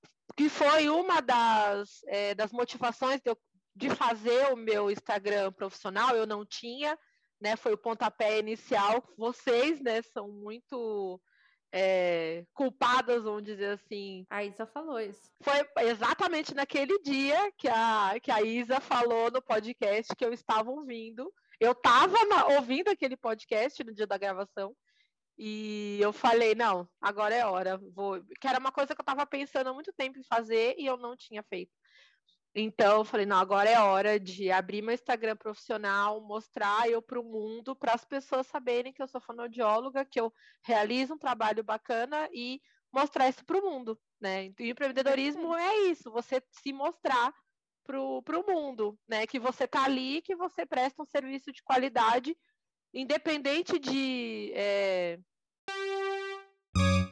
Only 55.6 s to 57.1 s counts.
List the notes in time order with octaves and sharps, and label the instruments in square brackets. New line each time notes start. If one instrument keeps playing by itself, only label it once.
[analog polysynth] G4
[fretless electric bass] F#2 [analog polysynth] C#5 D6 D#6